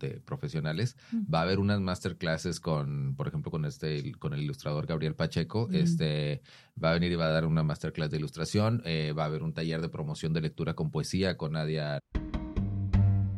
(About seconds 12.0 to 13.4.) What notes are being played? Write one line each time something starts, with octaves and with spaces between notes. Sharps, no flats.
D#4
D#4
G2
G2